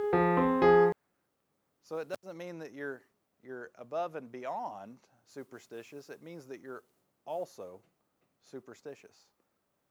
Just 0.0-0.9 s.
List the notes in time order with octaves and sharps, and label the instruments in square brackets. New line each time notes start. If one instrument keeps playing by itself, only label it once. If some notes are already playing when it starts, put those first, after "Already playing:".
Already playing: [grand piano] G#4
F3
C4
F3 G#4